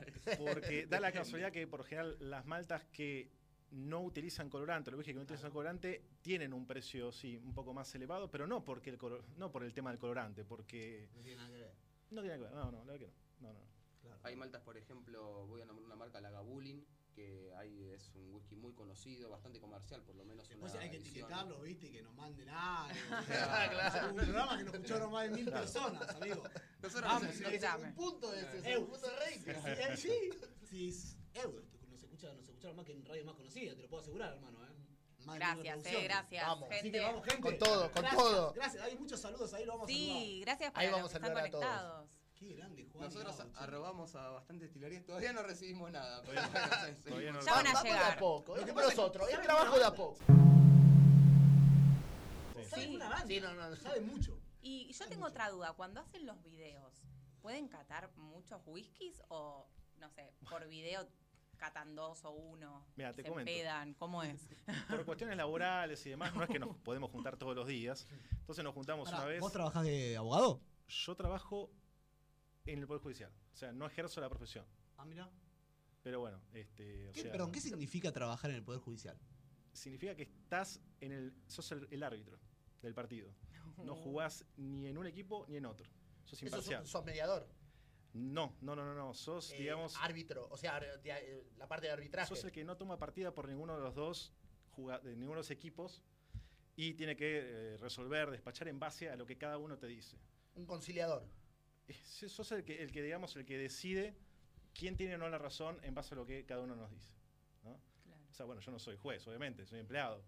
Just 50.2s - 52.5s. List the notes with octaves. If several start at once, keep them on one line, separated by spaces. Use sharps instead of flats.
C#3 E3 F3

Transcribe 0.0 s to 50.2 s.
Porque da la casualidad que por lo general las maltas que no utilizan colorante, lo dije que no utilizan colorante, tienen un precio sí un poco más elevado, pero no porque el color, no por el tema del colorante, porque No tiene nada que ver. no tiene que ver, no, no, la verdad que no. No, no. Claro. Hay maltas, por ejemplo, voy a nombrar una marca, la Gabulin, que ahí es un whisky muy conocido, bastante comercial, por lo menos Después una hay que edición. etiquetarlo, ¿viste? Y que nos manden algo. Claro. Un programa que nos escucharon más de mil personas, amigo. Nosotros Vamos, nos- es un punto de ese, es un punto de rating. Sí, eh, sí. Nos, escucha, nos escucharon más que en radio más conocida, te lo puedo asegurar, hermano. ¿eh? Más de Gracias, eh, gracias, Vamos. gente. Así que vamos, gente. Con todo, con Gracias, todo. Gracias, hay muchos saludos ahí, lo vamos a Sí, saludar. gracias para Ahí los vamos que a están a. Qué grande, Juan. Nosotros arrobamos a bastantes destilerías, todavía no recibimos nada. Pero Todavía- bueno, sí, todavía no- Ya van a Vamos de llegar. a poco. Lo Es nosotros. Es saben trabajo de a poco.